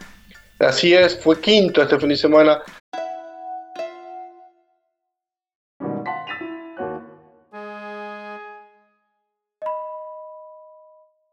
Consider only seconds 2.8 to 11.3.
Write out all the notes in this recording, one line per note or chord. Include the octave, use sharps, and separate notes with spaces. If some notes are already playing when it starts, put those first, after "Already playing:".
E4 E5 F#5
F4 E5
G#2 B2 D#3 G3 C#4
F5 F#5 A5 C6 B6
E6 A6 B6 D#7 F7
E4
D#2 A#3 F#4 C#5 F#6
G#3 G#4
D#5 B5